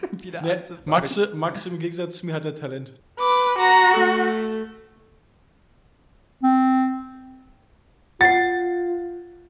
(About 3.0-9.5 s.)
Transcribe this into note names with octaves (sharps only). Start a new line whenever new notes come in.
B4 D6
F#4 A#5
A3
C4
F4 F#5 A6 C7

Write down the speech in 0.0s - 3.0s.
wieder nee, Max, Max im Gegensatz zu mir hat er Talent.